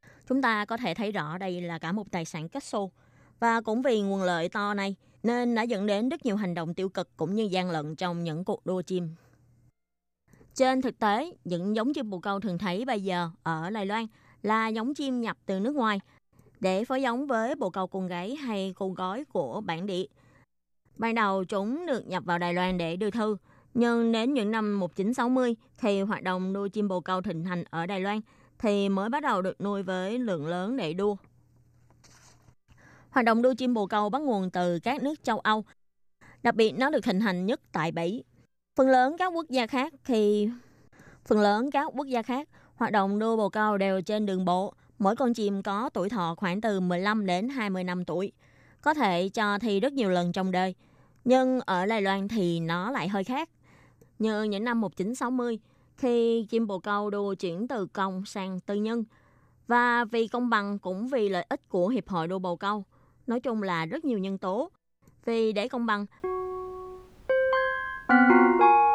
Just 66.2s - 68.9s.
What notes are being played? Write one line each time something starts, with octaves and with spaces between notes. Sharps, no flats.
F#4
C5
C6 G6 G#6
B3 C4 F#5 F6 F#6 B6
F4 F#4 A#5 C7
A#4 G#5 C#6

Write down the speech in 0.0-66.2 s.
Chúng ta có thể thấy rõ đây là cả một tài sản cách xô. Và cũng vì nguồn lợi to này, nên đã dẫn đến rất nhiều hành động tiêu cực cũng như gian lận trong những cuộc đua chim. Trên thực tế, những giống chim bồ câu thường thấy bây giờ ở Đài Loan là giống chim nhập từ nước ngoài để phối giống với bồ câu con gáy hay con gói của bản địa. Ban đầu chúng được nhập vào Đài Loan để đưa thư, nhưng đến những năm 1960 thì hoạt động nuôi chim bồ câu thịnh hành ở Đài Loan thì mới bắt đầu được nuôi với lượng lớn để đua. Hoạt động đua chim bồ câu bắt nguồn từ các nước châu Âu. Đặc biệt nó được thịnh hành nhất tại Bỉ. Phần lớn các quốc gia khác thì phần lớn các quốc gia khác hoạt động đua bồ câu đều trên đường bộ. Mỗi con chim có tuổi thọ khoảng từ 15 đến 20 năm tuổi. Có thể cho thi rất nhiều lần trong đời. Nhưng ở Đài Loan thì nó lại hơi khác. Như những năm 1960, khi chim bồ câu đua chuyển từ công sang tư nhân. Và vì công bằng cũng vì lợi ích của Hiệp hội đua bồ câu. Nói chung là rất nhiều nhân tố. Vì để công bằng